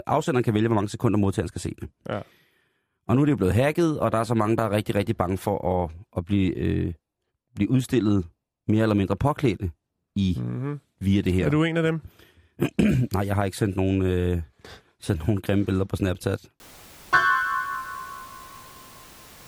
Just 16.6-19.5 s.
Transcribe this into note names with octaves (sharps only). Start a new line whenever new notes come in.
C6 C#6 E6 F#6 G6 A6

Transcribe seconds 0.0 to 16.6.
afsenderen kan vælge, hvor mange sekunder modtageren skal se det. Ja. Og nu er det jo blevet hacket, og der er så mange, der er rigtig, rigtig bange for at, at blive, øh, blive udstillet mere eller mindre påklædte i, Mm-hmm. via det her. Er du en af dem? Nej, jeg har ikke sendt nogen, øh, sendt nogen grimme billeder på Snapchat.